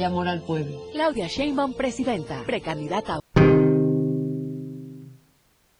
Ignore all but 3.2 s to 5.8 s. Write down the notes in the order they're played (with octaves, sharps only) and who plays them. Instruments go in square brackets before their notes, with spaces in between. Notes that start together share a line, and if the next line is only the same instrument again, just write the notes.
[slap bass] C3 D#3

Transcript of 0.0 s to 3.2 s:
y amor al pueblo. Claudia Sheinbaum, presidenta, precandidata